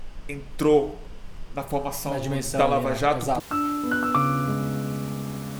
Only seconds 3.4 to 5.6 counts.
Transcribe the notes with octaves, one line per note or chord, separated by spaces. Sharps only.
D4 E6
B3
F#6
E6
C#3 D6
G#3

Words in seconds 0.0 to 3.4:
entrou na formação Na da Lava né? Jato Exato.